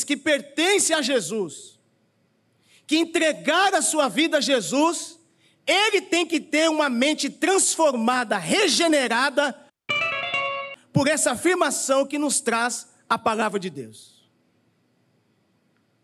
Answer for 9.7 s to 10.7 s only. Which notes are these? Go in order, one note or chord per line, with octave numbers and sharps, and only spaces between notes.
D5
E5
C#5
F5
C#5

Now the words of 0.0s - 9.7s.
que pertencem a Jesus, que entregaram a sua vida a Jesus, ele tem que ter uma mente transformada, regenerada